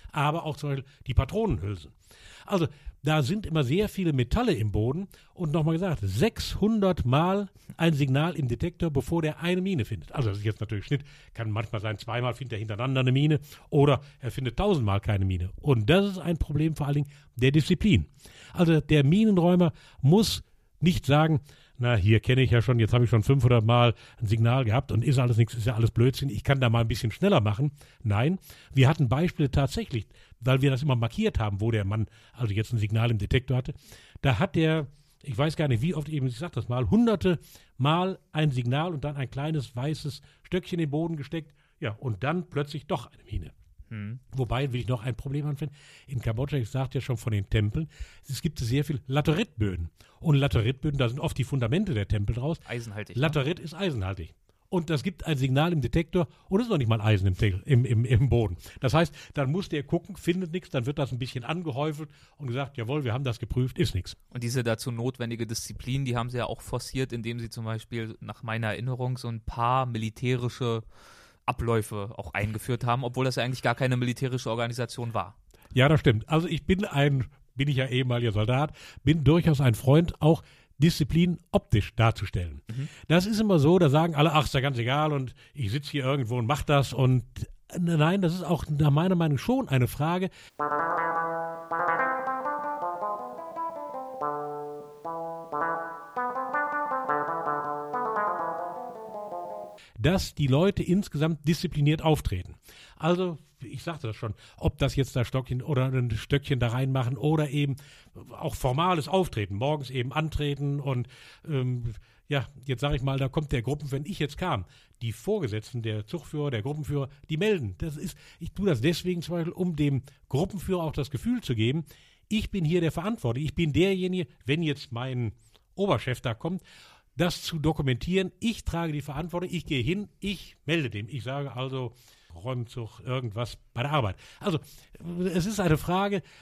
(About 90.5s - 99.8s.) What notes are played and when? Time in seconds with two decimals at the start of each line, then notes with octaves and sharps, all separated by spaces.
90.59 D3
90.71 D3
90.79 E3
90.90 F3
90.97 E3
91.15 E3
91.71 E3
91.79 F3
91.88 E3
91.99 C4
92.27 C4
92.45 D4
92.64 D4
92.82 F3
93.02 G#3
93.19 B3
93.38 E4
93.56 E4
93.76 D4
93.94 C4
94.21 D3
95.05 E3
95.52 D3
95.61 E3
96.16 B3
96.35 C4
96.54 D4
96.72 D4
96.91 C4
97.09 D3
97.28 E3
97.46 D3
97.64 D3
97.93 B3
98.05 A3
98.16 G#3
98.27 F3
98.39 E3
98.58 F3
98.76 B3
98.95 A3
99.14 G#3
99.32 F3
99.50 G#3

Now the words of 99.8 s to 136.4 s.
dass die Leute insgesamt diszipliniert auftreten. Also, ich sagte das schon, ob das jetzt da Stockchen oder ein Stöckchen da reinmachen oder eben auch formales Auftreten, morgens eben antreten und ähm, ja, jetzt sage ich mal, da kommt der Gruppen, wenn ich jetzt kam, die Vorgesetzten, der Zugführer, der Gruppenführer, die melden. Das ist, ich tue das deswegen zum Beispiel, um dem Gruppenführer auch das Gefühl zu geben, ich bin hier der Verantwortliche, ich bin derjenige, wenn jetzt mein Oberchef da kommt, das zu dokumentieren. Ich trage die Verantwortung, ich gehe hin, ich melde dem. Ich sage also, Räumzug, irgendwas bei der Arbeit. Also es ist eine Frage